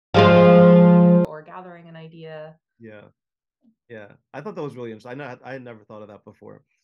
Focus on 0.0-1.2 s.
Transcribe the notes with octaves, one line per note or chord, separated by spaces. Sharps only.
F3 G#3 F4